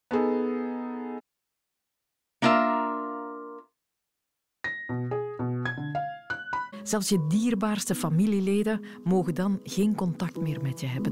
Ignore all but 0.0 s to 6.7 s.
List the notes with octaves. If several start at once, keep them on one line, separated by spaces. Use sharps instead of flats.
B3 D#4 G#4 A4
A#3 D4 F4 A#4 E5
A#6
B2
G#4
B2
G#6
D3
F5
F#6
B5